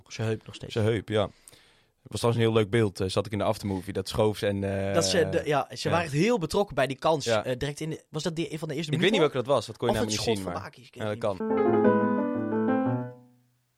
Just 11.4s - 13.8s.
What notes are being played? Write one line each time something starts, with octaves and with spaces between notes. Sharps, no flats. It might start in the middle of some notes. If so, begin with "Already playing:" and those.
Already playing: A3
C4 A4
G#4
A2 F4
G#4
G#3 B4
B3
D4
A2
A3
C4
B2